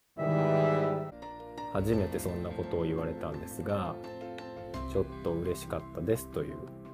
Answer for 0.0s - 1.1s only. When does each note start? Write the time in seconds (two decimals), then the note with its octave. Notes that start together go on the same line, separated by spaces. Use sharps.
0.18 G#2 D#3 E3 G3 E5